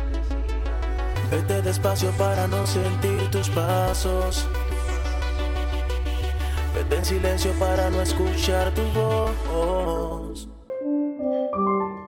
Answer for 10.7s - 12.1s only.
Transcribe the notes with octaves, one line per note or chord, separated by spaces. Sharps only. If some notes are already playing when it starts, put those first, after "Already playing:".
Already playing: C5
D4
C4 D5
G3 D6
C6
A5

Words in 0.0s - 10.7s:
Vete despacio para no sentir tus pasos. En silencio para no escuchar tu voz.